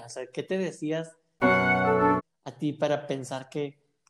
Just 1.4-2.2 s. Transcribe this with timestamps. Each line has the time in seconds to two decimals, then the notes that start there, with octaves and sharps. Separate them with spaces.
1.42 F#2 B2 F#5
1.85 A4
1.98 D4 A4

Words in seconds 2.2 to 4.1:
a ti para pensar que,